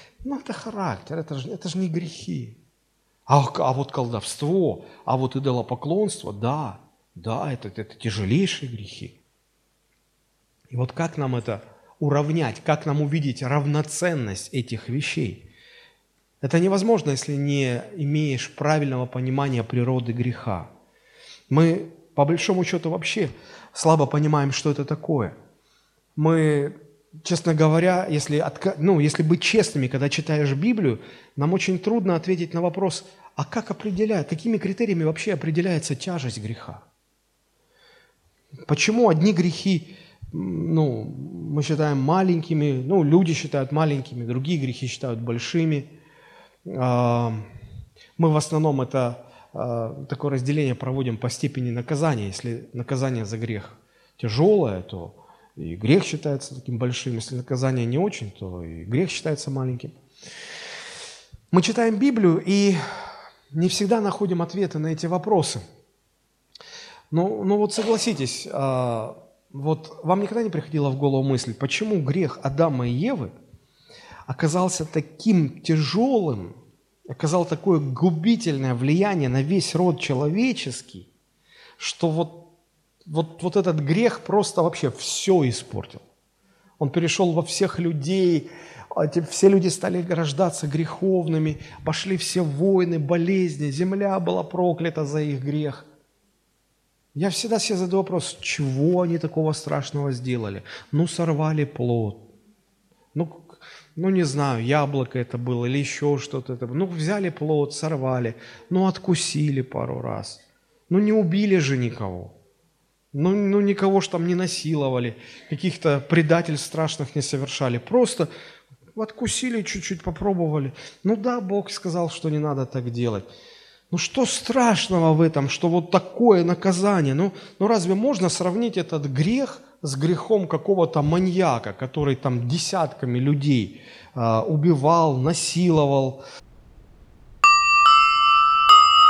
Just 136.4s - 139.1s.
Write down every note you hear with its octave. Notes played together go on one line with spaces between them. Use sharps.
D6
E6
D#6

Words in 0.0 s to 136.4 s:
Ну, это характер, это же, это же не грехи. А, а вот колдовство, а вот идолопоклонство, да, да, это, это тяжелейшие грехи. И вот как нам это уравнять, как нам увидеть равноценность этих вещей? Это невозможно, если не имеешь правильного понимания природы греха. Мы, по большому счету, вообще слабо понимаем, что это такое– мы, честно говоря, если, ну, если быть честными, когда читаешь Библию, нам очень трудно ответить на вопрос, а как определяют, какими критериями вообще определяется тяжесть греха? Почему одни грехи ну, мы считаем маленькими, ну, люди считают маленькими, другие грехи считают большими. А, мы в основном это а, такое разделение проводим по степени наказания. Если наказание за грех тяжелое, то и грех считается таким большим. Если наказание не очень, то и грех считается маленьким. Мы читаем Библию и не всегда находим ответы на эти вопросы. Но, но вот согласитесь, а, вот вам никогда не приходила в голову мысль, почему грех Адама и Евы оказался таким тяжелым, оказал такое губительное влияние на весь род человеческий, что вот вот, вот этот грех просто вообще все испортил. Он перешел во всех людей, а все люди стали рождаться греховными, пошли все войны, болезни, земля была проклята за их грех. Я всегда себе задаю вопрос, чего они такого страшного сделали? Ну, сорвали плод. Ну, ну, не знаю, яблоко это было или еще что-то. Это. Ну, взяли плод, сорвали, ну, откусили пару раз. Ну, не убили же никого. Ну, ну никого ж там не насиловали, каких-то предательств страшных не совершали. Просто откусили чуть-чуть, попробовали. Ну да, Бог сказал, что не надо так делать. Ну что страшного в этом, что вот такое наказание? Ну, ну разве можно сравнить этот грех с грехом какого-то маньяка, который там десятками людей э, убивал, насиловал,